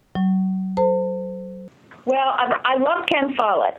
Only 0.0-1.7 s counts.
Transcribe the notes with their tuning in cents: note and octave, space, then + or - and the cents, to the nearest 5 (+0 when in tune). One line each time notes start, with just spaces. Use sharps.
F#3 +35 C#6 +0
A4 +0 C5 -20 A5 +45